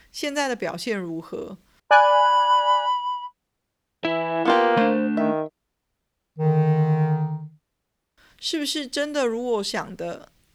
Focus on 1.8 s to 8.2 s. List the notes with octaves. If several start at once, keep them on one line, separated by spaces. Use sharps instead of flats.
D5 G#5 B5 F#6
E3 E4 E5
A#3 B3 F4 G4
A3 D4 C5
D#3 E5
D3 D#3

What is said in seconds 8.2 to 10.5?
是不是真的如我想的？